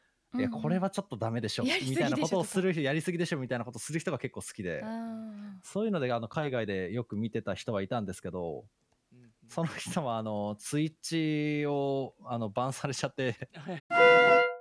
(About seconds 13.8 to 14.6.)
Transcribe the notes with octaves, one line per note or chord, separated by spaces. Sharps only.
B4 F5